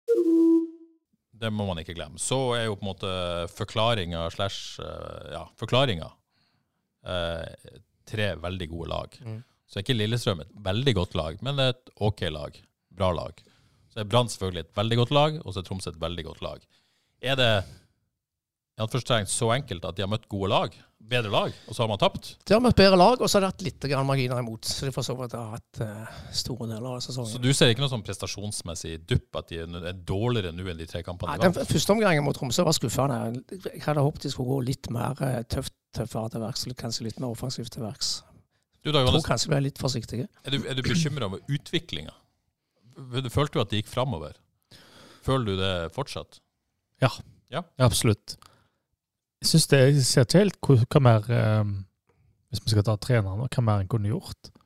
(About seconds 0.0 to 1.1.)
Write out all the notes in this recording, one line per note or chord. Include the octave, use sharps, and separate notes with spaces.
A#4
F4
E4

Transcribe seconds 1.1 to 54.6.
Det må man ikke glemme. Så er jo på en måte forklaringa slash eh, Ja, forklaringa eh, tre veldig gode lag. Mm. Så er ikke Lillestrøm et veldig godt lag, men et OK lag. Bra lag. Så er Brann selvfølgelig et veldig godt lag, og så er Tromsø et veldig godt lag. Er det så enkelt at de har møtt gode lag, bedre lag, og så har man tapt? De har møtt bedre lag, og så har det hatt litt marginer imot. Så de for så vidt har hatt uh, store deler av sesongen. Så du ser ikke noe sånn prestasjonsmessig dupp, at de er er dårligere nå enn de tre kampene Nei, de den første omgangen mot Tromsø var skuffende. Jeg hadde håpet de skulle gå litt mer eh, tøft, tøffere til verks, eller kanskje litt mer offensivt til verks. Du da, Jeg tror kanskje vi er litt forsiktige. er du, er du bekymra over utviklinga? Følte du at det gikk framover? Føler du det fortsatt? Ja, absolutt. Jeg synes det, jeg ser ikke helt hva, hva mer eh, Hvis vi skal ta treneren, hva mer en kunne gjort.